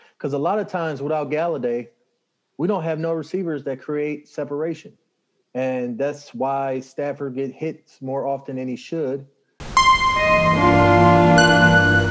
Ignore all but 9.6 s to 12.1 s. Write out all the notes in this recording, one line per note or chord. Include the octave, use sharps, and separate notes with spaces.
C6
G2 E3 A#3 D#5
D4 F4
F#6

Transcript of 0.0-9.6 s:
Because a lot of times without Golladay, we don't have no receivers that create separation, and that's why Stafford get hits more often than he should.